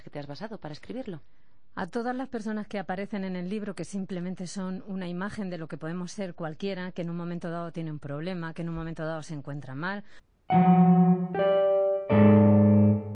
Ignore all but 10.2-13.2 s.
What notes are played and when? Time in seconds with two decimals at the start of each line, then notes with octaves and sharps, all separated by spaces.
10.50 F3 F#3 F#5
11.35 G4 D5
12.10 G#2 F3 G#3 A4 D5